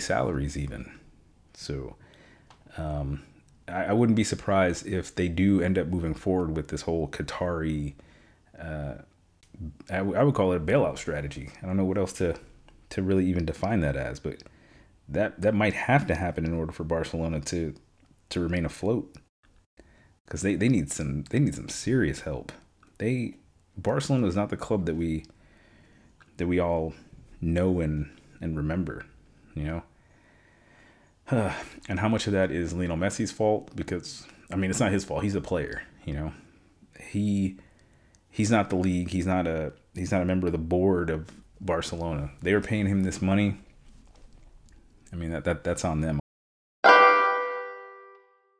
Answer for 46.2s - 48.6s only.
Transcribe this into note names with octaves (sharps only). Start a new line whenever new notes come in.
G4 B4 F5 G5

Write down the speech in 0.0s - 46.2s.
salaries even. So, um, I, I, wouldn't be surprised if they do end up moving forward with this whole Qatari. Uh, I, w- I would call it a bailout strategy. I don't know what else to to really even define that as, but that that might have to happen in order for Barcelona to to remain afloat. Because they, they need some they need some serious help. They Barcelona is not the club that we that we all know and and remember, you know. and how much of that is Lionel Messi's fault? Because I mean, it's not his fault. He's a player, you know. He he's not the league. He's not a he's not a member of the board of Barcelona. They were paying him this money. I mean that, that that's on them